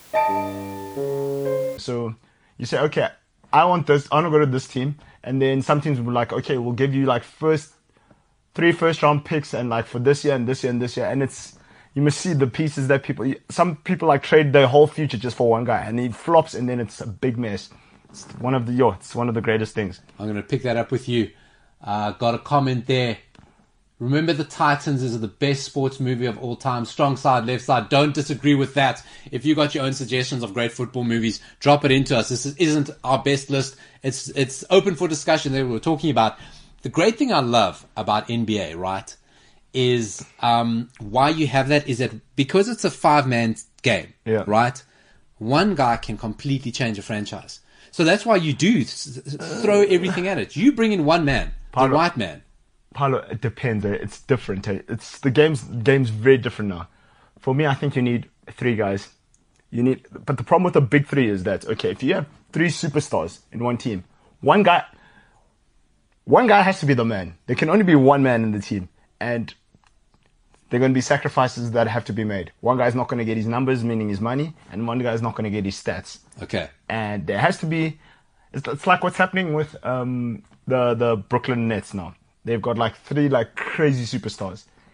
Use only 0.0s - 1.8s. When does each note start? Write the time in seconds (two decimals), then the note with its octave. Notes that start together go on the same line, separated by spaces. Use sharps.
0.13 D#5 A5 D7
0.29 G2
0.97 C#3
1.45 C5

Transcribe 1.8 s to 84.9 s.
So you say, okay, I want this, I want to go to this team, and then some teams be like, okay, we'll give you like first three first round picks and like for this year and this year and this year, and it's you must see the pieces that people. Some people like trade their whole future just for one guy, and he flops, and then it's a big mess. It's one of the yo, it's one of the greatest things. I'm going to pick that up with you. Uh, got a comment there. Remember the Titans is the best sports movie of all time. Strong side, left side. Don't disagree with that. If you got your own suggestions of great football movies, drop it into us. This isn't our best list. It's it's open for discussion. That we we're talking about. The great thing I love about NBA, right, is um, why you have that is that because it's a five man game, Yeah. right? One guy can completely change a franchise. So that's why you do throw everything at it. You bring in one man, the Paulo- white man. Paulo, it depends. It's different. It's the game's game's very different now. For me, I think you need three guys. You need, but the problem with the big three is that okay, if you have three superstars in one team, one guy, one guy has to be the man. There can only be one man in the team, and there are going to be sacrifices that have to be made. One guy's not going to get his numbers, meaning his money, and one guy's not going to get his stats Okay. and there has to be. It's, it's like what's happening with um, the the Brooklyn Nets now. They've got like three like crazy superstars,